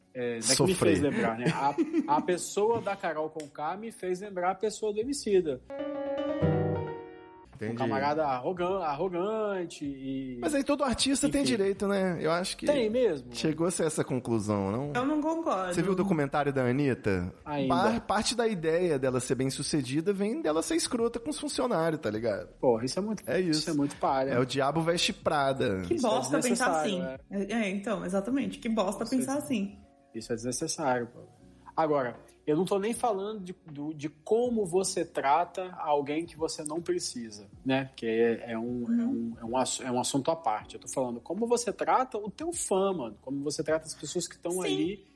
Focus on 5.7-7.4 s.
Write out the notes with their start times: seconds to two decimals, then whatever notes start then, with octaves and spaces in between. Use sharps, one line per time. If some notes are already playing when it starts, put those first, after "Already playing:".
Already playing: C#4
5.79 D4
5.95 C#4
6.06 C#4
6.18 D4
6.29 D#4
6.41 G2 D#3 G3 E4
6.52 F#4
6.75 A#4
6.87 A#4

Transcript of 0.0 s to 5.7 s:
É, é que me fez lembrar, né? A, a pessoa da Carol Conká me fez lembrar a pessoa do Emicida.